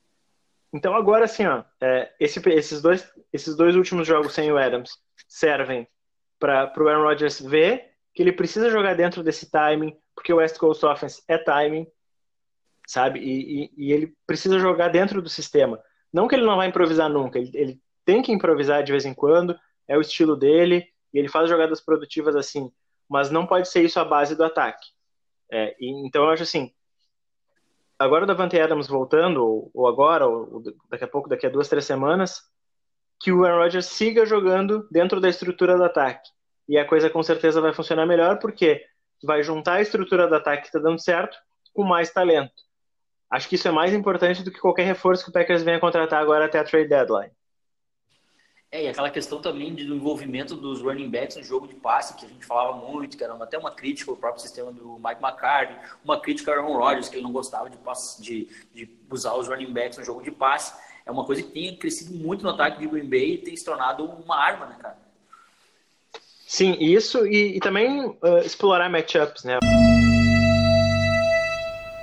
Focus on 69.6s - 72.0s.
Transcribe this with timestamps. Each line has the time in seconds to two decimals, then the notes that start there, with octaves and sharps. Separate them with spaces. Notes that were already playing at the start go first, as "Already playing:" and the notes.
69.62 G1 F#2 A#3 E5